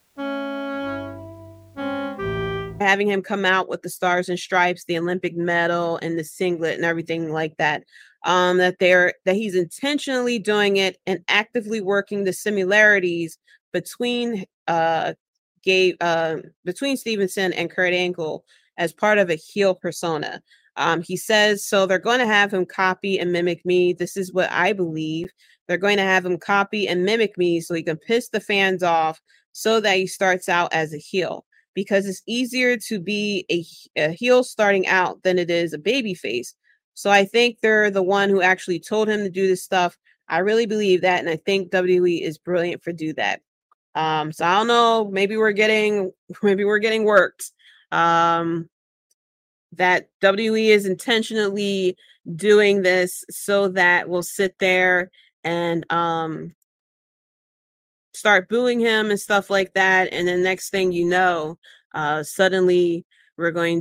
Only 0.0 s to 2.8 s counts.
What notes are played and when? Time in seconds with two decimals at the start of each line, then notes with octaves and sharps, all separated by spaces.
0.18 A3 C#4
0.82 G1 E4
1.77 G#3 C4 C#4
2.19 A1 D2 G4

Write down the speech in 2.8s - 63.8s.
having him come out with the stars and stripes, the Olympic medal, and the singlet and everything like that. Um, that they're that he's intentionally doing it and actively working the similarities between uh Gabe uh between Stevenson and Kurt Angle as part of a heel persona. Um, he says, so they're going to have him copy and mimic me. This is what I believe. They're going to have him copy and mimic me so he can piss the fans off so that he starts out as a heel. Because it's easier to be a, a heel starting out than it is a baby face. So I think they're the one who actually told him to do this stuff. I really believe that, and I think WWE is brilliant for do that. Um, so I don't know. Maybe we're getting maybe we're getting worked. Um, that WWE is intentionally doing this so that we'll sit there and um start booing him and stuff like that and then next thing you know uh suddenly we're going